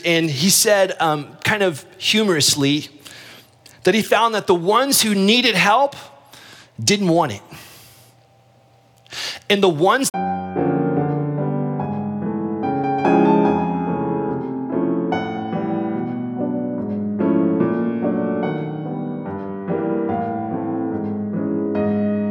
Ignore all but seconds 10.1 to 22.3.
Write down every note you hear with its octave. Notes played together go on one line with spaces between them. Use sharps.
F#2 G5
D3 F3 A#3 C#4
D3
G3 B3
G#2 G#5
E3 A3
C#3 G5
G5
G5
F3 G#3 C#4 E4 G#5
A5
F2 G#5
C#3 E3 A3 C#4
C3
F3 A3 C#4 E4
A2 F#5
E3 G3
B2
F#3 B3 D4
G#2
F3 A3 C#4 E4
A#2
F#3 A3 D4
D#3 F#5
G3 B3
G2
E3 G3 A#3
A2 F5
E3 A3 C4
G#2
E3 G#3 C#4
G#2 D#5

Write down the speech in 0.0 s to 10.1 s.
and he said, um, kind of humorously, that he found that the ones who needed help didn't want it. And the ones